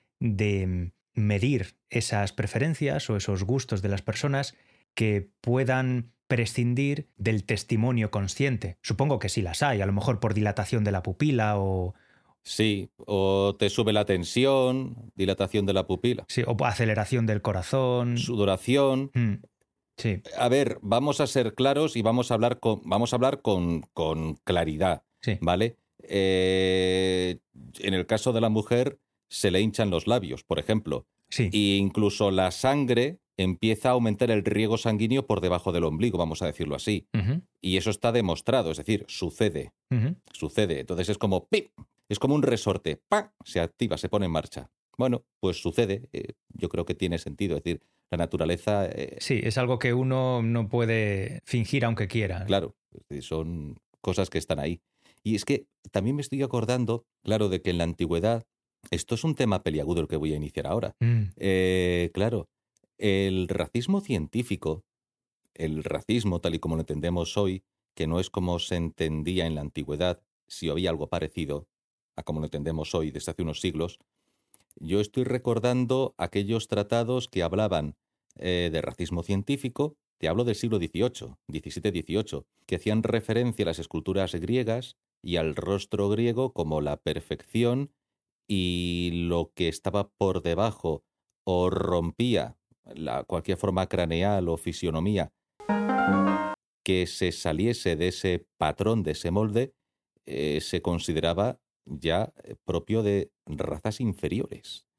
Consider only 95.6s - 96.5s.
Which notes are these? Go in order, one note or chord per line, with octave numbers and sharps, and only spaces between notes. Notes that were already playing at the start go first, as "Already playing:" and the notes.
Already playing: G#4
G#3 A#4 A#5
C4
F5 F6
G2
C#5 C#6
D#4 C5 C6